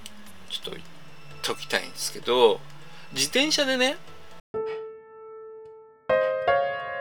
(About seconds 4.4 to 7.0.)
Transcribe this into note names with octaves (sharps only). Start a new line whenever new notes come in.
A4
C5 D#5
C#5 F5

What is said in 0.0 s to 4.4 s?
ちょっと言っときたいんですけど、自転車でね、